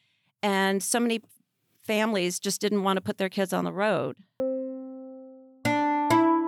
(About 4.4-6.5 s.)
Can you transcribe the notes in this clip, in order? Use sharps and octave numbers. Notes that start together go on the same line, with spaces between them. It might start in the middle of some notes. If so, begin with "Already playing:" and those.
Already playing: C4
D4
E4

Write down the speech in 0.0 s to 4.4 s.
and so many families just didn't want to put their kids on the road.